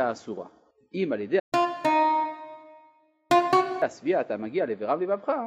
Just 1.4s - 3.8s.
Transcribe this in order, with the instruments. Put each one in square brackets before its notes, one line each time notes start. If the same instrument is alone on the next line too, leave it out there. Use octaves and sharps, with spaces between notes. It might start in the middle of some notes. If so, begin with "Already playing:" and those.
[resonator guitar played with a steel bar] F4
D#4
F4
F#4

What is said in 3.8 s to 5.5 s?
השביעה אתה מגיע ל"ורם לבבך",